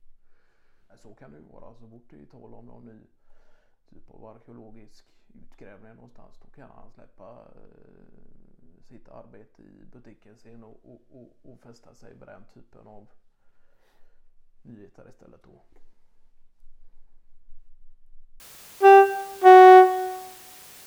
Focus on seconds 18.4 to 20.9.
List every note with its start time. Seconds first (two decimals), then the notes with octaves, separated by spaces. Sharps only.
18.83 G4
19.44 F#4